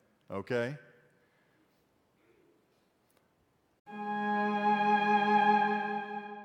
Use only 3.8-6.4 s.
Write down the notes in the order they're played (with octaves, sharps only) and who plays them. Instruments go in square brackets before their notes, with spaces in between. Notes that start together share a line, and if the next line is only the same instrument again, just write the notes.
[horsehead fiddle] G#3 G#5